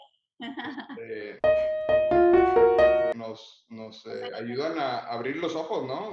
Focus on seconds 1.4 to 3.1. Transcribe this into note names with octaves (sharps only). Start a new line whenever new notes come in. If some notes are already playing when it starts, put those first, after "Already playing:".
D#5
D#5
F4
F#4
A#4
D#5